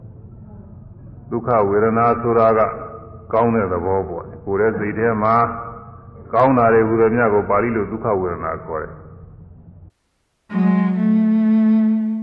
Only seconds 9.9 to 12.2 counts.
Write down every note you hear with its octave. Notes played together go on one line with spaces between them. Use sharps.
F#3 G#3
A3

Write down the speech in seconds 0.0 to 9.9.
ဒုက္ခဝေဒနာဆိုတာကကောင်းတဲ့သဘောပေါ့ကိုယ်ရဲ့စိတ်ထဲမှာကောင်းတာတွေဟူသည်များကိုပါဠိလိုဒုက္ခဝေဒနာခေါ်တယ်